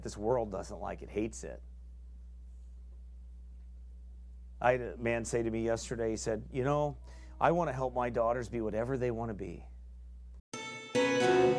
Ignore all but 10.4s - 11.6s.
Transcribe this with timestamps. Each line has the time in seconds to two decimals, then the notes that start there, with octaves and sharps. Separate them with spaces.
10.53 A4
10.95 C#4 A#4 B4
11.20 D2 F3 G#3 A3 C4 F#4